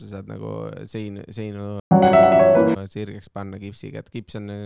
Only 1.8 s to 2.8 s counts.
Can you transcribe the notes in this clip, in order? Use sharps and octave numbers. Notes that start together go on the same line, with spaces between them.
G2 F#3 C#4 F#5
F#5
E5
F#5
E5
C#5
E3 A#3 B4